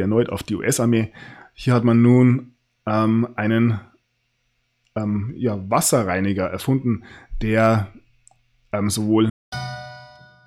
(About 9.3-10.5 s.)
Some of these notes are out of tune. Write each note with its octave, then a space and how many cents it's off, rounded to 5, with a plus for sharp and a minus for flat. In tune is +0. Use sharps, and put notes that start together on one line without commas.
D#5 -45 F#5 -10 B5 -15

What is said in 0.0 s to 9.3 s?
wir erneut auf die US-Armee. Hier hat man nun ähm, einen ähm, ja, Wasserreiniger erfunden, der ähm, sowohl